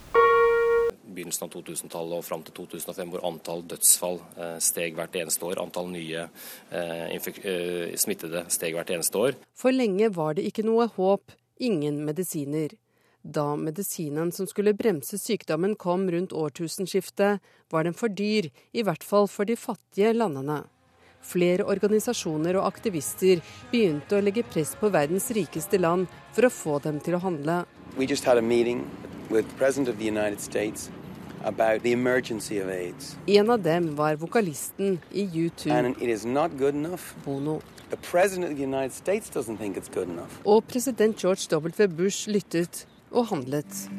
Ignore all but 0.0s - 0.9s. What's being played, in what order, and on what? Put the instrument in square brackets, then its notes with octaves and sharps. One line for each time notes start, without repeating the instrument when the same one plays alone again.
[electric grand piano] A#4 C#6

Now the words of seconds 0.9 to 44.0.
begynnelsen av 2000-tallet og fram til 2005, hvor antall dødsfall eh, steg hvert eneste år. Antall nye eh, smittede steg hvert eneste år. For lenge var det ikke noe håp, ingen medisiner. Da medisinen som skulle bremse sykdommen kom rundt årtusenskiftet, var den for dyr, i hvert fall for de fattige landene. Flere organisasjoner og aktivister begynte å legge press på verdens rikeste land for å få dem til å handle. En av dem var vokalisten i U2, Bono. Og president George W. Bush lyttet og handlet.